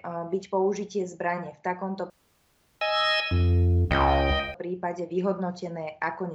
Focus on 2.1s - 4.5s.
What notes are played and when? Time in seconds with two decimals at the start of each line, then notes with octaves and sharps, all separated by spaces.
2.81 D#5 G#5 E6
3.31 F2
3.91 C#2 D#5 G5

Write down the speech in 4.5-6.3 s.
prípade vyhodnotené ako